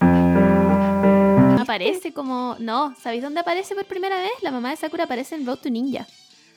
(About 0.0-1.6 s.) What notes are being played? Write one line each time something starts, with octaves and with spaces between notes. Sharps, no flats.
F2
G3
G3
G3
C3